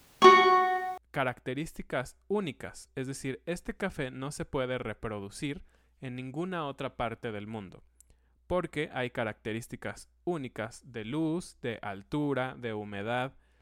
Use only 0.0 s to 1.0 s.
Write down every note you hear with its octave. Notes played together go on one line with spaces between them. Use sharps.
F#4 C#6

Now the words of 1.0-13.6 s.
características únicas, es decir, este café no se puede reproducir en ninguna otra parte del mundo porque hay características únicas de luz, de altura, de humedad,